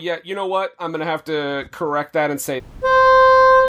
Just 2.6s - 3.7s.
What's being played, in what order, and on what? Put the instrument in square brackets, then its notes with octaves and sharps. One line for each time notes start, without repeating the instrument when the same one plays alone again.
[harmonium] C5